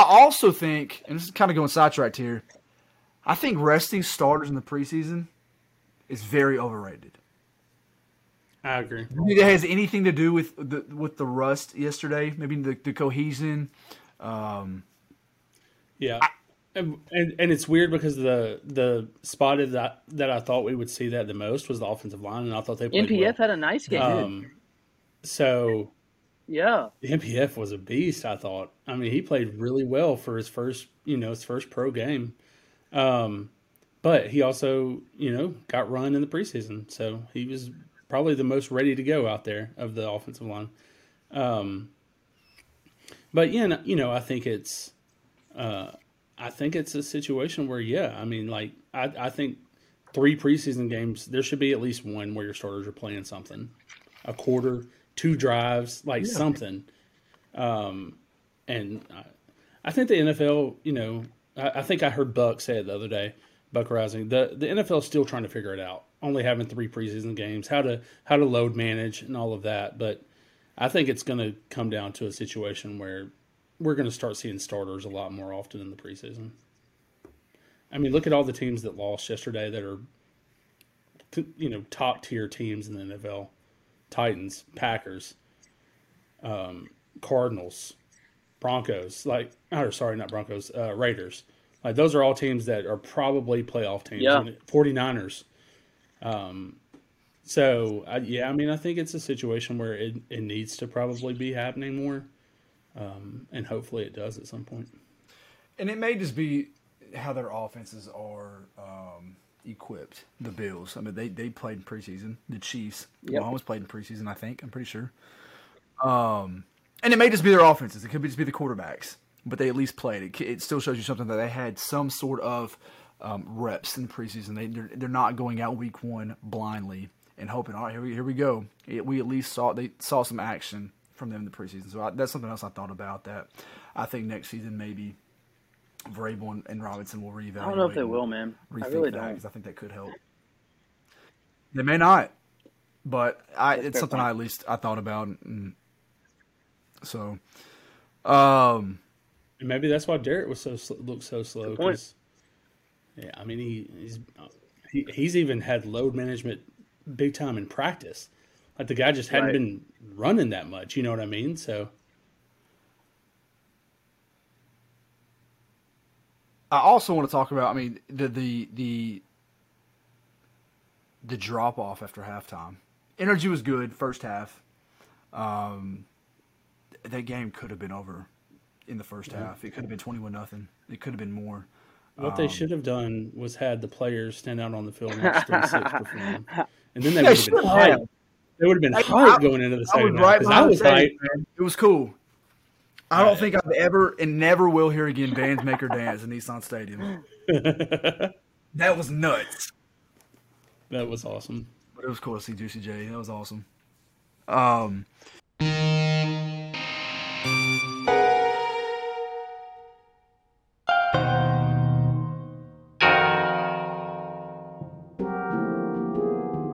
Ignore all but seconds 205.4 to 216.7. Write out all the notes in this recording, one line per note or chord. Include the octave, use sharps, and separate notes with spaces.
D#3
C4 D#4
C3 D6
G#4 A#4 B4 F#5
F5 G5
D#2 B2 D#3 D#4 C5 F#5
F2 D#3 F#4 A#4 G#5
F#3 G3 C4 F#4 G4 A#4
D3 F3 A3 A#3 E4 G4
A#3 G4
B3 F4 G#4
D#3